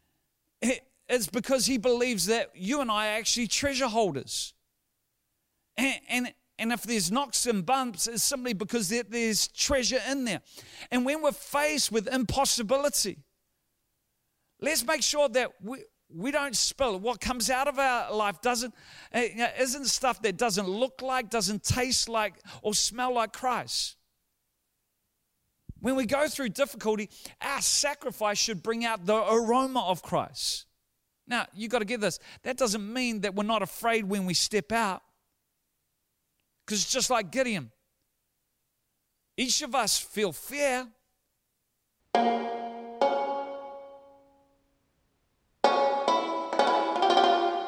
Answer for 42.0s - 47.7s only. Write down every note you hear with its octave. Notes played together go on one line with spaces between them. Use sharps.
A#3
C#4
C#4
E4
E4
C#4
E4
F4
G4
F4
G4
F4